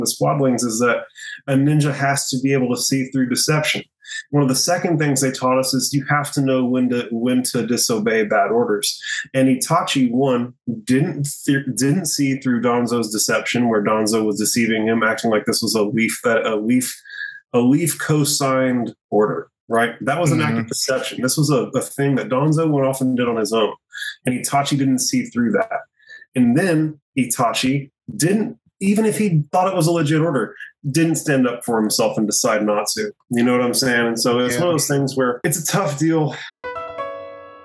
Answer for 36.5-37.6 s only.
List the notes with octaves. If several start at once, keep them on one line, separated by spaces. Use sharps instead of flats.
B4 B5
E5 E6
E5 E6
C#5 C#6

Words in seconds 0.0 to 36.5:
the squadlings is that a ninja has to be able to see through deception. One of the second things they taught us is you have to know when to when to disobey bad orders. And Itachi one didn't th- didn't see through Danzo's deception, where Danzo was deceiving him, acting like this was a leaf that a leaf a leaf co-signed order. Right, that was an act Mhm. of deception. This was a, a thing that Danzo went off and did on his own, and Itachi didn't see through that. And then Itachi didn't, even if he thought it was a legit order, didn't stand up for himself and decide not to. You know what I'm saying? And so it's Yeah. one of those things where it's a tough deal.